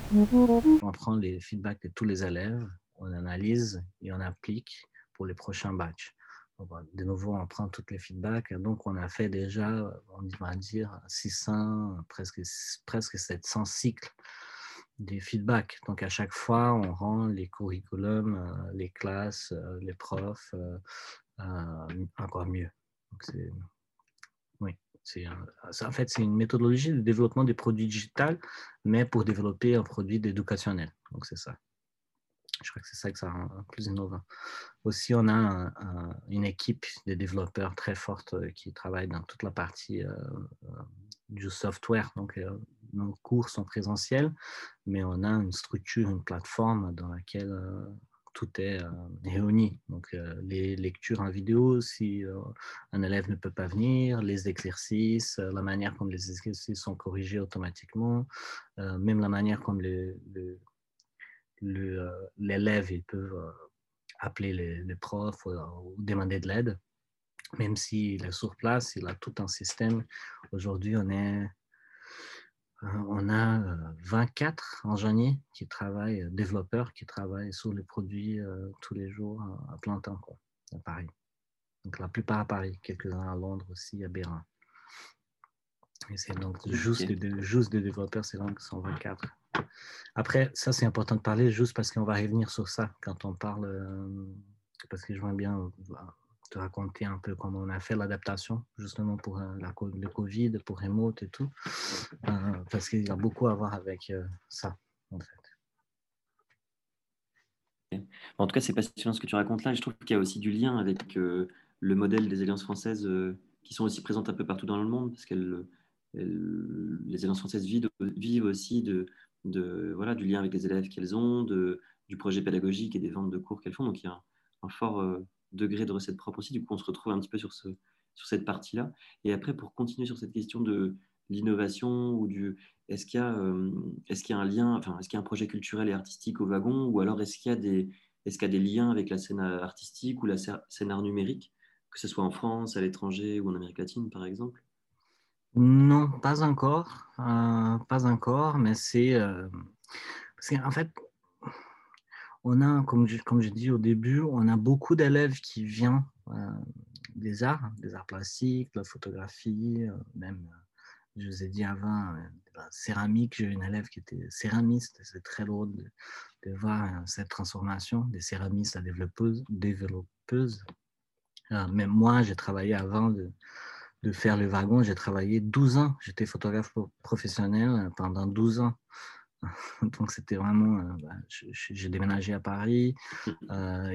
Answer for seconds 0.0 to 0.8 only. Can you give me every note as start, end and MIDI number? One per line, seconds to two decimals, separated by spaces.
0.11 0.23 56
0.31 0.45 59
0.47 0.58 58
0.64 0.74 63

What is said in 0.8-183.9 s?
on prend les feedbacks de tous les élèves, on analyse et on applique pour les prochains batchs. de nouveau, on prend tous les feedbacks. Donc, on a fait déjà, on va dire, 600, presque, presque 700 cycles des feedbacks. Donc, à chaque fois, on rend les curriculums, euh, les classes, euh, les profs euh, encore mieux. Donc, oui, en fait, c'est une méthodologie de développement des produits digitaux, mais pour développer un produit éducationnel. Donc, c'est ça. Je crois que c'est ça que ça rend plus innovant. Aussi, on a une équipe de développeurs très forte qui travaille dans toute la partie du software. Donc, nos cours sont présentiels, mais on a une structure, une plateforme dans laquelle tout est réuni. Donc, les lectures en vidéo, si un élève ne peut pas venir, les exercices, la manière comme les exercices sont corrigés automatiquement, même la manière comme l'élève, il peut appeler les, profs ou demander de l'aide. Même s'il est sur place, il a tout un système. Aujourd'hui, on est euh, on a 24 euh, ingénieurs qui travaillent, euh, développeurs qui travaillent sur les produits tous les jours à plein temps quoi, à Paris. Donc la plupart à Paris, quelques-uns à Londres aussi, à Berlin. Et c'est donc juste, des, juste des développeurs, c'est donc 124. Après, ça c'est important de parler juste parce qu'on va revenir sur ça quand on parle, parce que je vois bien te raconter un peu comment on a fait l'adaptation, justement pour euh, la, le Covid, pour Remote et tout, euh, parce qu'il y a beaucoup à voir avec euh, ça, en fait. En tout cas, c'est passionnant ce que tu racontes là. Je trouve qu'il y a aussi du lien avec le modèle des alliances françaises qui sont aussi présentes un peu partout dans le monde, parce que les alliances françaises vivent, vivent aussi de, de, voilà, du lien avec les élèves qu'elles ont, de, du projet pédagogique et des ventes de cours qu'elles font. Donc il y a un fort degré de recette propre aussi. Du coup, on se retrouve un petit peu sur, ce, sur cette partie-là. Et après, pour continuer sur cette question de l'innovation ou du est-ce qu'il y a euh, est-ce qu'il y a un lien enfin est-ce qu'il y a un projet culturel et artistique au wagon ou alors est-ce qu'il y a des est-ce qu'il y a des liens avec la scène artistique ou la scène art numérique que ce soit en France à l'étranger ou en Amérique latine par exemple? Non pas encore euh, pas encore mais c'est euh, en fait on a, comme je, dis au début, on a beaucoup d'élèves qui viennent euh, des arts, des arts plastiques, la photographie, euh, même, euh, je vous ai dit avant, la céramique. J'ai une élève qui était céramiste. C'est très lourd de, voir cette transformation des céramistes à développeuses. développeuses. même moi, j'ai travaillé avant de, de faire le wagon. J'ai travaillé 12 ans. J'étais photographe professionnel pendant 12 ans. Donc c'était vraiment, euh, bah, j'ai déménagé à Paris. Euh,